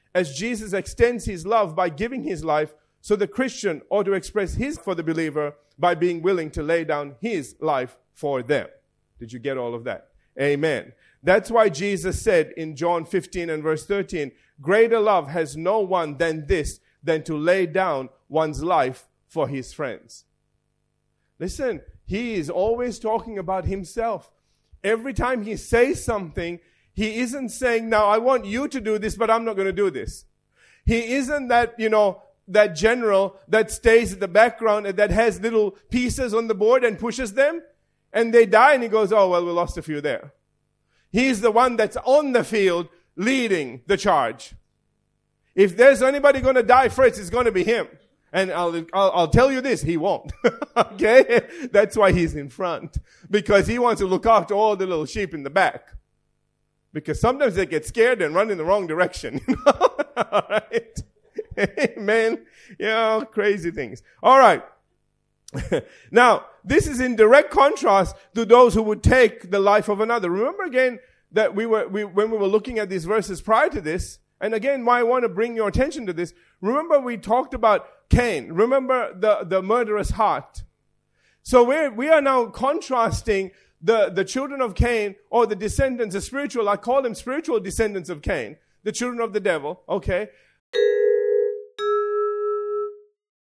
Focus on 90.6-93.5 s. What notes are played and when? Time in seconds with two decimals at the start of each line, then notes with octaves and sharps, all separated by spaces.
90.73 G#4 A#4 B4
91.79 G#4 E6